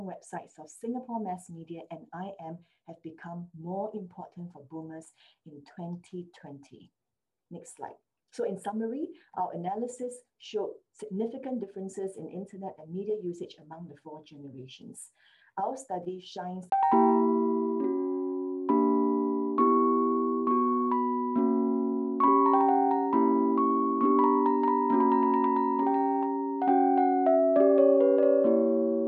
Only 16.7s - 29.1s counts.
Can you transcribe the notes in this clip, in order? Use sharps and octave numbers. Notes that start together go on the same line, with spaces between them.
G5
A#5
A#3 E4 G4 B5
C#4 F#4
A#3 D4 G4 B5
B3 E4 G4 C#6
B3 F#4 C#6
B5
A#3 C#4 F#4
C#6
C#4 G4 B5
A#5
G5
A#5
F#5
A#5
A#3 C#4 E4 G4 B5
C#6
B3 D4 G4 C#6
B5
A#5
A#5
A#5
B5
A#3 C#4 F#4 A#5
B5
A#5
B5
A#5
B5
A#5
C#4 G4 G5 A#5
A#5
A#5
F#5
C#4 F#4 G5
F#5
E5
C#4 G4 D5
C#5
B4
D5
C#5
A#3 E4 G4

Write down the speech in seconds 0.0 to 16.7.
websites of Singapore mass media and IM have become more important for boomers in 2020. Next slide. So in summary, our analysis showed significant differences in internet and media usage among the four generations. Our study shines